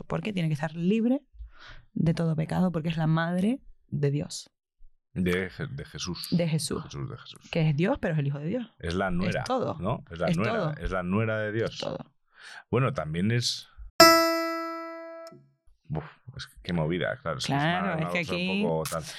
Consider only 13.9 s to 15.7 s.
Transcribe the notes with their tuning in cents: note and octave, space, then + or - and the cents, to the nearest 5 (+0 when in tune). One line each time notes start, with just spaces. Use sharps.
E4 +5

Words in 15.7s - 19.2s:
Uf, es que qué movida, claro. Claro, una- es que cosa un aquí- poco tal.